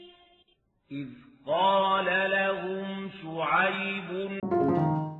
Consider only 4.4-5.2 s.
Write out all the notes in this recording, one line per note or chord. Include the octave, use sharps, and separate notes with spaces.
F#3
F4
C#3
F3
D#3